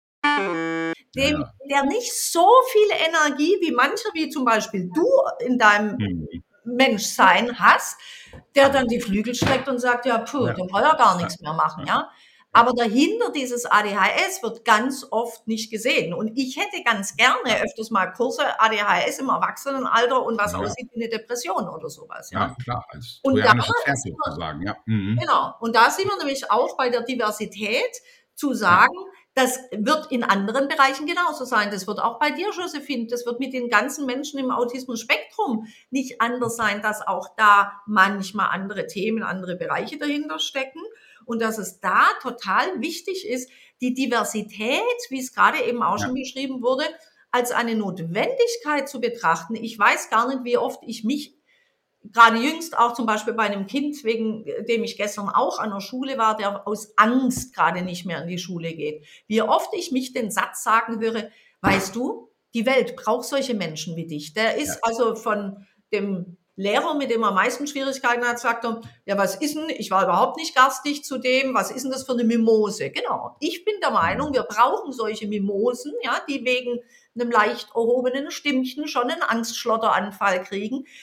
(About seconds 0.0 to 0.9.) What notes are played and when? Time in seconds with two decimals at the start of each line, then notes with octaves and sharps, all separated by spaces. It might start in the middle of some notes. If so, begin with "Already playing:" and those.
0.24 D4
0.39 G3
0.47 F3
0.54 E3